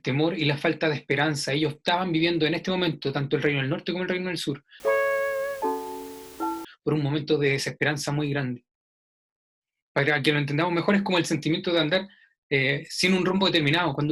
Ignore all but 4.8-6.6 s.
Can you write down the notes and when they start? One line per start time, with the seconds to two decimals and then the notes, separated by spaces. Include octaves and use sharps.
4.84 A4 C#5 E5 B5
5.62 C#4 F#4 A4 D#5 A5
6.40 E4 B4 F#5 A5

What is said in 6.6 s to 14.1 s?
por un momento de desesperanza muy grande. Para que lo entendamos mejor, es como el sentimiento de andar eh, sin un rumbo determinado, cuando